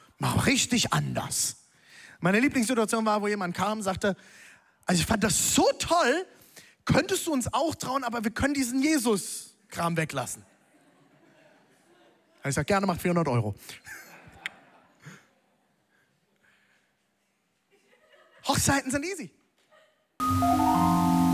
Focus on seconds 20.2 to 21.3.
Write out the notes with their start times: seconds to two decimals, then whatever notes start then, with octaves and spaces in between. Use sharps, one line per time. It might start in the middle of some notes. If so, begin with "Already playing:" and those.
Already playing: C4 D#6
20.30 F#2
20.42 F5
20.51 D#4 F#5
20.59 A5
20.66 A#5
20.74 F3 C6
20.97 C4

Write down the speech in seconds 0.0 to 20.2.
mal richtig anders. Meine Lieblingssituation war, wo jemand kam und sagte, also ich fand das so toll, könntest du uns auch trauen, aber wir können diesen Jesus-Kram weglassen. Ich sage, gerne macht 400 Euro. Hochzeiten sind easy.